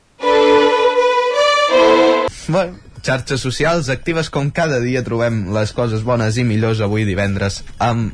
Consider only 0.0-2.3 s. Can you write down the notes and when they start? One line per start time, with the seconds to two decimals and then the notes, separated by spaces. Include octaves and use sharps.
0.22 D4 A4 B4
0.98 B4
1.36 D5
1.73 B3 E4 A4 C5